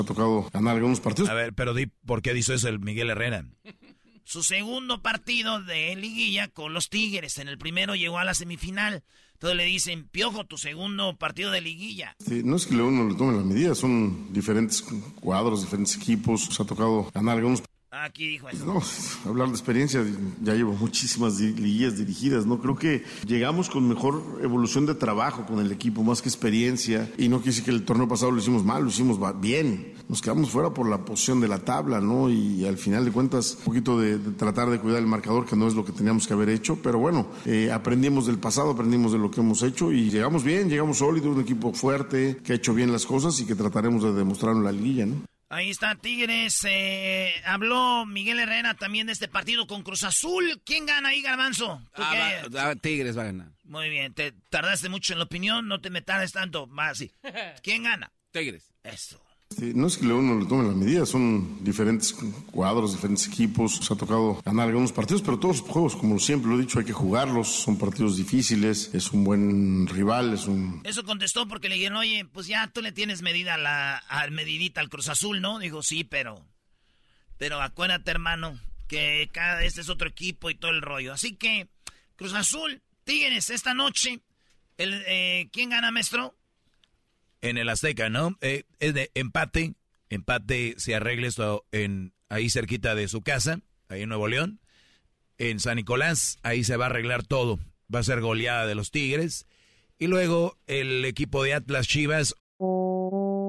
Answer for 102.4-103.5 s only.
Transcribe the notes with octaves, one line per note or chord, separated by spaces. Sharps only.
F#3
G3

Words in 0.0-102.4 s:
ha tocado ganar algunos partidos. A ver, pero di, ¿por qué dice eso el Miguel Herrera? Su segundo partido de liguilla con los Tigres. En el primero llegó a la semifinal. Entonces le dicen, Piojo, tu segundo partido de liguilla. no es que uno le tome las medidas, son diferentes cuadros, diferentes equipos. Se ha tocado ganar algunos Aquí dijo eso. No, hablar de experiencia, ya llevo muchísimas liguillas dirigidas, ¿no? Creo que llegamos con mejor evolución de trabajo con el equipo, más que experiencia. Y no quise que el torneo pasado lo hicimos mal, lo hicimos bien. Nos quedamos fuera por la posición de la tabla, ¿no? Y al final de cuentas, un poquito de, tratar de cuidar el marcador, que no es lo que teníamos que haber hecho, pero bueno, eh, aprendimos del pasado, aprendimos de lo que hemos hecho y llegamos bien, llegamos sólidos, un equipo fuerte, que ha hecho bien las cosas y que trataremos de demostrarlo en la liguilla, ¿no? Ahí está Tigres. Eh, habló Miguel Herrera también de este partido con Cruz Azul. ¿Quién gana ahí, Garbanzo? Ah, tigres va a ganar. Muy bien. Te tardaste mucho en la opinión. No te me tardes tanto. Más así. ¿Quién gana? Tigres. Eso no es que uno le tome las medidas, son diferentes cuadros, diferentes equipos. Se ha tocado ganar algunos partidos, pero todos los juegos, como siempre lo he dicho, hay que jugarlos. Son partidos difíciles, es un buen rival, es un... Eso contestó porque le dijeron, oye, pues ya tú le tienes medida la, al medidita al Cruz Azul, ¿no? Digo, sí, pero... Pero acuérdate, hermano, que cada este es otro equipo y todo el rollo. Así que, Cruz Azul, Tigres, esta noche, el, eh, ¿quién gana, maestro? En el Azteca, ¿no? Eh, es de empate, empate se arregle esto en ahí cerquita de su casa, ahí en Nuevo León. En San Nicolás, ahí se va a arreglar todo. Va a ser goleada de los Tigres. Y luego el equipo de Atlas Chivas,